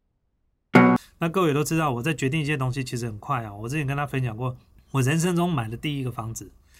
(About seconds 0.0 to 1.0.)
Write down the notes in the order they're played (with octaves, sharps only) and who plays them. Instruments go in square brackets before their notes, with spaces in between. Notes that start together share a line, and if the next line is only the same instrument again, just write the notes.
[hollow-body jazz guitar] B2 F#3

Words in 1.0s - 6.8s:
那各位都知道，我在决定一些东西其实很快啊。我之前跟他分享过，我人生中买的第一个房子，